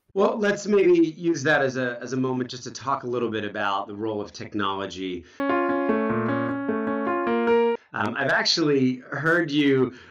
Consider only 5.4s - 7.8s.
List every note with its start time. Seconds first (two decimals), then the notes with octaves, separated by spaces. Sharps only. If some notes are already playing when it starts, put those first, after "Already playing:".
Already playing: C#4
5.49 F4
5.69 C#4
5.89 A3
6.09 A#2
6.28 C#4
6.49 C#4
6.68 A3
6.87 C#4
7.07 F4
7.27 A#3
7.47 A#4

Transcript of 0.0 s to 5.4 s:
Well, let's maybe use that as a as a moment just to talk a little bit about the role of technology.